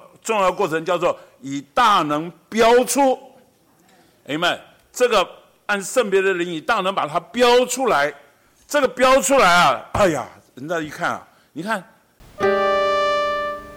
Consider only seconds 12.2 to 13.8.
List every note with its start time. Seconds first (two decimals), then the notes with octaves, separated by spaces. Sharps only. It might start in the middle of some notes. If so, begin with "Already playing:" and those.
12.40 G#3 D4 G4 D5